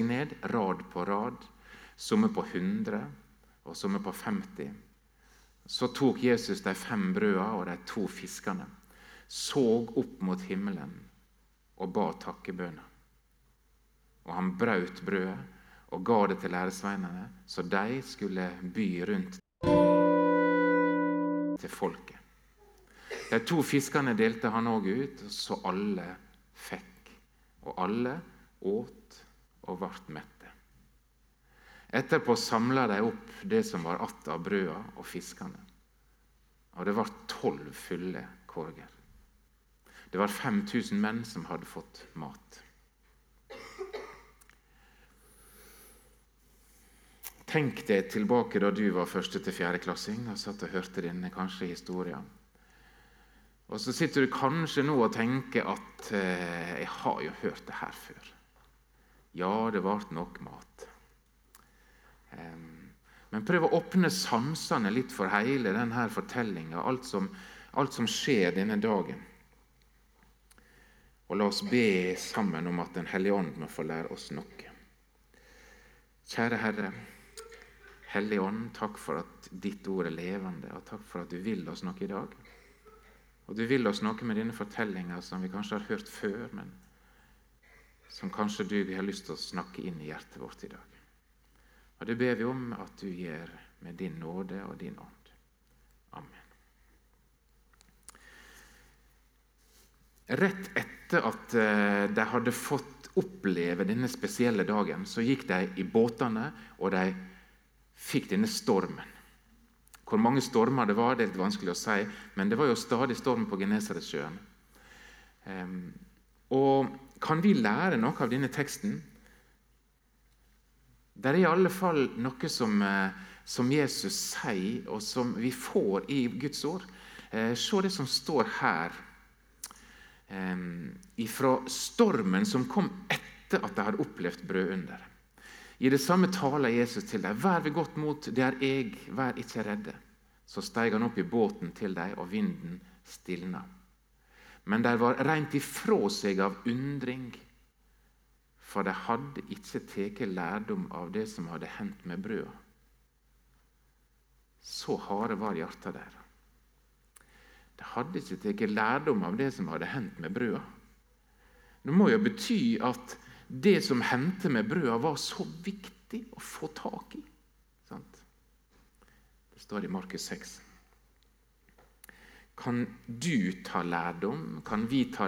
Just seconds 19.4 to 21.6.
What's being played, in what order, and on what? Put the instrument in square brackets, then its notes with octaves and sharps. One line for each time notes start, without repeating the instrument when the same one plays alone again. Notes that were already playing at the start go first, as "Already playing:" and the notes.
[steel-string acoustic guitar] F3 D4 [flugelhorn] B4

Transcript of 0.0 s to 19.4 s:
ned rad på rad, somme på 100 og somme på 50 så tok Jesus de fem brødene og de to fiskene, så opp mot himmelen og ba takkebønna. Og han brøt brødet og ga det til læresveinene, så de skulle by rundt